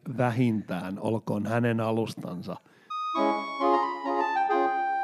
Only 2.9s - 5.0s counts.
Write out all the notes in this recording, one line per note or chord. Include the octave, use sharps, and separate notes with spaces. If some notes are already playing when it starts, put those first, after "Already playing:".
Already playing: D#6
G#3 C#4 E4 C#6
C#4 F4 G#4 C6
A#5
B5
C#4 F4 G#4 A#5
A5
G5
C#4 F4 G#4 G5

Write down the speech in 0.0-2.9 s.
vähintään, olkoon hänen alustansa.